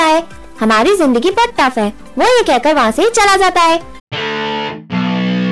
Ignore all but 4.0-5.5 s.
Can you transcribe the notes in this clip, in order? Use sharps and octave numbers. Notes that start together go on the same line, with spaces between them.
D3 A3
B1